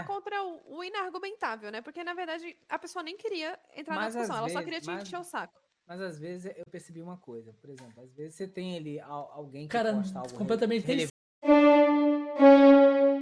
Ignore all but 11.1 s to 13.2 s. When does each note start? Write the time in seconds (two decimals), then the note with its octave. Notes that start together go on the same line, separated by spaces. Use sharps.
11.47 D4
12.40 C#4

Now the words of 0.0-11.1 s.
contra o, o inargumentável, né? Porque, na verdade, a pessoa nem queria entrar Mas na discussão, ela só vezes- queria te mas- encher o saco. Mas às vezes eu percebi uma coisa. Por exemplo, às vezes você tem ali al- alguém que Cara, posta algo completamente relevante.